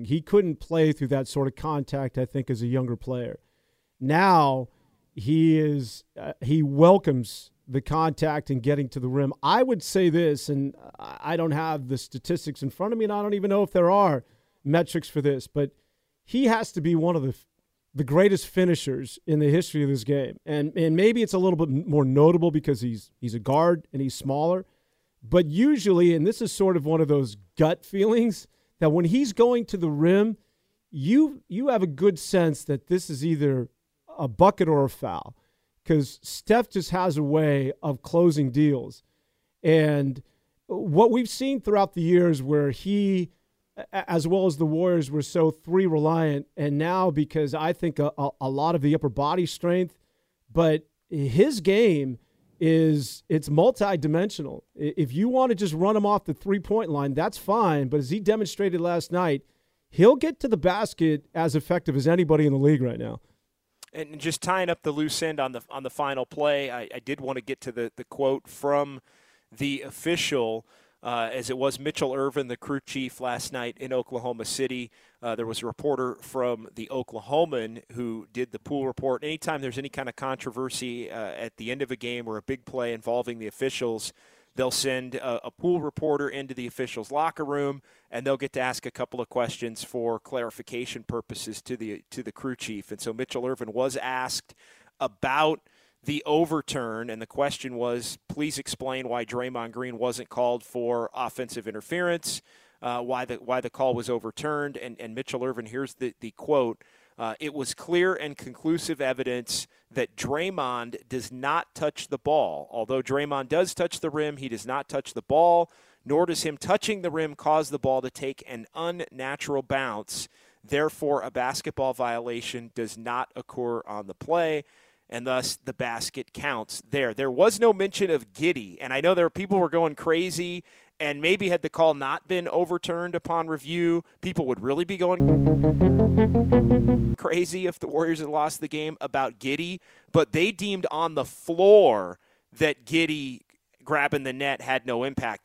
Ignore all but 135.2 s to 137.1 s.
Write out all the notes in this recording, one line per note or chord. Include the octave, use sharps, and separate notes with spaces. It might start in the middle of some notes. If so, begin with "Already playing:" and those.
Already playing: C#2 C#3
D#3
D#3
D#3
F2 F#3
C3
A3
A3
A#3
C2 A#2 B3
B3
B3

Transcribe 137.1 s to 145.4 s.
crazy if the Warriors had lost the game about Giddey. But they deemed on the floor that Giddey grabbing the net had no impact.